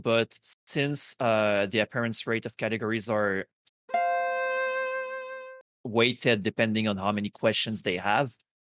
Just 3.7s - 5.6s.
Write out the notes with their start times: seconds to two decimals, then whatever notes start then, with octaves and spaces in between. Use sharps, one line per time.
3.94 C5 F5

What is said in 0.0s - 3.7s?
But since uh, the appearance rate of categories are